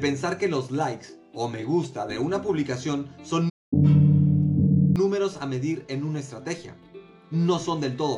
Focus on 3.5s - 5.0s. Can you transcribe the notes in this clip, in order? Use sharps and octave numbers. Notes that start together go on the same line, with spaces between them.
G1 F#2 D3
G1 F#2 D3